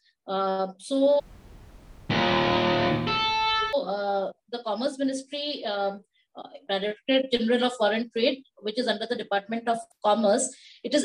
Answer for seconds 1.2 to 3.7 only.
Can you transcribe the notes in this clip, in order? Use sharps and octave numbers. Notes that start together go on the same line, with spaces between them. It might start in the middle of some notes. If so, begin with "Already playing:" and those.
D#2 A#2
A4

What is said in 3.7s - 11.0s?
uh, the commerce ministry um, uh, Directorate General of Foreign Trade, which is under the Department of Commerce, it is